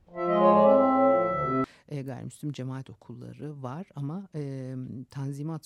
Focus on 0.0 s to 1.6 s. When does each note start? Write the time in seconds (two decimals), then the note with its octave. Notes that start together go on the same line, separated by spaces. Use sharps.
0.09 F3
0.16 E5
0.28 G#3 D#5
0.40 C#5
0.46 A2
0.53 D5
0.64 C4 E5
0.83 A2
1.02 F3
1.20 D2
1.38 C3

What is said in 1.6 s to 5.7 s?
e, gayrimüslim cemaat okulları var. Ama e, Tanzimat